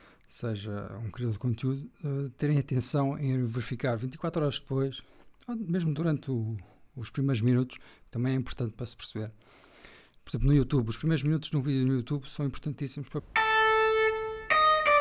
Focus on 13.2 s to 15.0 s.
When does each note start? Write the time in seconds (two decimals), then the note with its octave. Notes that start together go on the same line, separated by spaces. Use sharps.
13.37 A4
14.51 D#5
14.87 D5